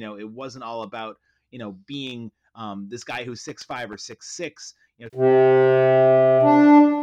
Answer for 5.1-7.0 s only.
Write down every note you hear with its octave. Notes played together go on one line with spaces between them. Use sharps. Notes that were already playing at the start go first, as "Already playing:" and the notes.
C3
D4